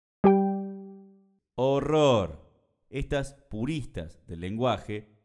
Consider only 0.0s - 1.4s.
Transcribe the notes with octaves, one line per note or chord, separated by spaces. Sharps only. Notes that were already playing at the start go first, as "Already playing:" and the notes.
G3 G4 G5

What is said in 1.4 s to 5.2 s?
Horror. Estas puristas del lenguaje